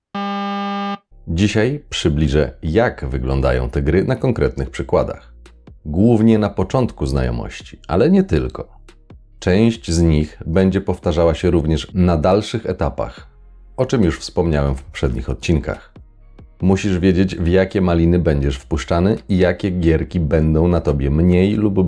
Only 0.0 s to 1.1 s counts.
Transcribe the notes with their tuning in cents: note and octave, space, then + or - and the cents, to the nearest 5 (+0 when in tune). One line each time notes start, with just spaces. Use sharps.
G3 +35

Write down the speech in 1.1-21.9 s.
Dzisiaj przybliżę, jak wyglądają te gry na konkretnych przykładach. Głównie na początku znajomości, ale nie tylko. Część z nich będzie powtarzała się również na dalszych etapach, o czym już wspomniałem w poprzednich odcinkach. Musisz wiedzieć, w jakie maliny będziesz wpuszczany i jakie gierki będą na tobie mniej lub